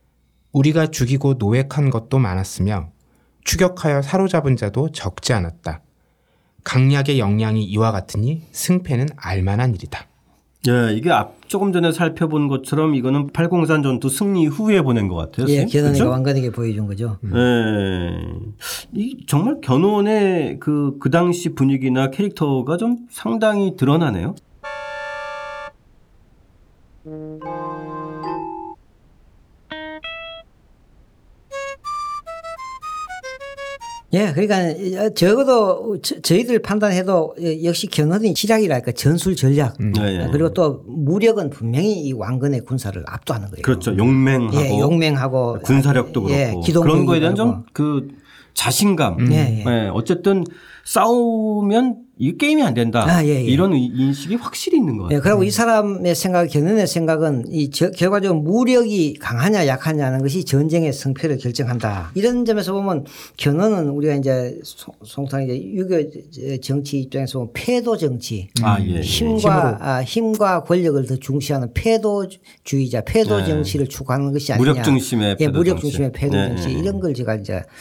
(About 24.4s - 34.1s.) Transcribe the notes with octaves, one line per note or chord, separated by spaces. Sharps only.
C#5 D5 A5 C#6 D6 F6
D#3
D#3 F3 C5 G#5 C6
E4 F#4 G#5 A5 B5
D#4
E5
C#5
D6
E5
E5
C6
D#6
F#5
C5
C#5
C#5
A#5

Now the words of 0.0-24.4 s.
우리가 죽이고 노획한 것도 많았으며 추격하여 사로잡은 자도 적지 않았다. 강약의 역량이 이와 같으니 승패는 알만한 일이다. 예, 이게 앞 조금 전에 살펴본 것처럼 이거는 팔공산 전투 승리 후에 보낸 것 같아요. 예. 견훤이가 그죠? 왕건에게 보여준 거죠. 예. 이 정말 견훤의 그, 그 당시 분위기나 캐릭터가 좀 상당히 드러나네요.